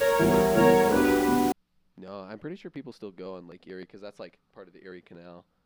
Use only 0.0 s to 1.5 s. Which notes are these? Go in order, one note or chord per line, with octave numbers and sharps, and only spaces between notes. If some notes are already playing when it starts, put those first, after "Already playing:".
Already playing: A#4 C#5
E3 G3 B3 E4
E3 G3 B3 E4 A#4 C#5
B3 D4 F#4 G4 B4
B3 D4 F#4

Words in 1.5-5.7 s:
No, I'm pretty sure people still go on Lake Erie because that's like part of the Erie Canal.